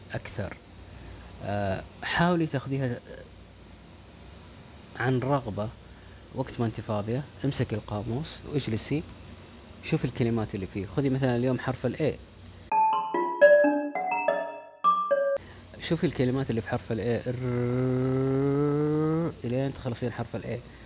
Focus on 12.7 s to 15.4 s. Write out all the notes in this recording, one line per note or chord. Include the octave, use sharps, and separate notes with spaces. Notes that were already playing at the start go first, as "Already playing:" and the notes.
A5
C6
F4
D5
D4
F#5
A#5
D#5
D6
C#5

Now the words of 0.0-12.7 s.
أكثر. أه حاولي تاخذيها عن رغبة وقت ما أنت فاضية. امسكي القاموس واجلسي. شوفي الكلمات اللي فيه. خذي مثلا اليوم حرف ال A